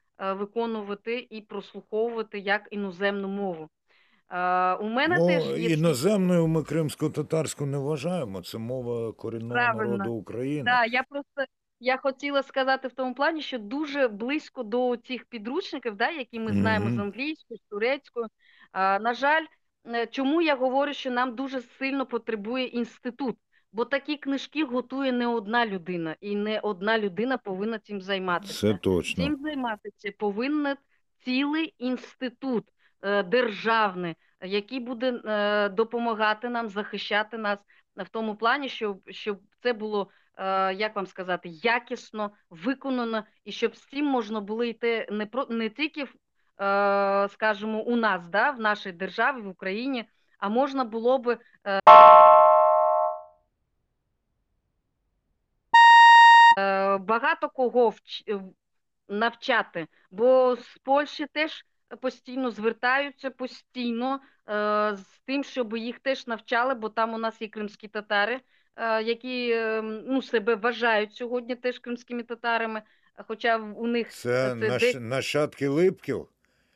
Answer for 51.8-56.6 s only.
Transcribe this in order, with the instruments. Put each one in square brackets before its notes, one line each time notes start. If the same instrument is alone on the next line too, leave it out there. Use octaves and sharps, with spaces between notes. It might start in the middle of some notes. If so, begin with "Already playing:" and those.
[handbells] D#5 F5 A5 C6 C#6 E6
[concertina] A#5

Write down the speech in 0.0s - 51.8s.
виконувати і прослуховувати як іноземну мову. У мене ну, теж є іноземною ми кримсько-татарську не вважаємо. Це мова корінного Правильно. народу України. Так, я просто я хотіла сказати в тому плані, що дуже близько до цих підручників, да, які ми знаємо mm -hmm. з англійською, з турецькою. А, На жаль, е, чому я говорю, що нам дуже сильно потребує інститут, бо такі книжки готує не одна людина, і не одна людина повинна цим займатися. Це точно. Цим займатися повинен цілий інститут. Е, державне, який буде е, допомагати нам захищати нас в тому плані, щоб щоб це було, е, як вам сказати, якісно виконано, і щоб з цим можна було йти не про не тільки скажімо, у нас, да, в нашій державі, в Україні, а можна було би